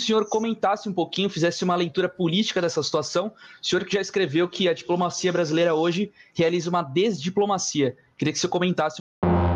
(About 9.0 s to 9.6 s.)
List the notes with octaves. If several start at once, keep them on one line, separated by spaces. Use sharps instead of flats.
F2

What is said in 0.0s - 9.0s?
senhor comentasse um pouquinho, fizesse uma leitura política dessa situação. O senhor que já escreveu que a diplomacia brasileira hoje realiza uma desdiplomacia. Queria que o senhor comentasse